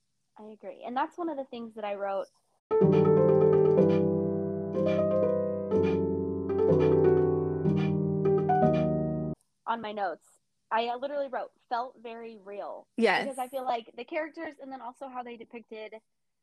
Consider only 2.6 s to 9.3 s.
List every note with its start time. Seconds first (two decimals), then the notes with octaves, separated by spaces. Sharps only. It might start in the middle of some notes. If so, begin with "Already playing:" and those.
2.71 A4
2.81 G2 D#3 F#3 G4
2.93 A4
3.05 A4
3.17 C5
3.28 G4
3.41 A4
3.53 G4
3.65 A4
3.77 G2 E3 G3 B4
4.74 G2 E3 G3 C5
4.86 D#5
4.98 D#5
5.11 C5
5.23 B4
5.71 F#2 E3 G3 A4
6.49 G4
6.58 A4
6.68 F#2 D#3 F#3 B4
6.80 A4
6.92 G4
7.04 F#4
7.17 G4
7.65 G2 D#3 G3
8.25 G4
8.38 G4
8.49 F#5
8.61 D#2 D#3 F#3 D#5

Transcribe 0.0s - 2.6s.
I agree. And that's one of the things that I wrote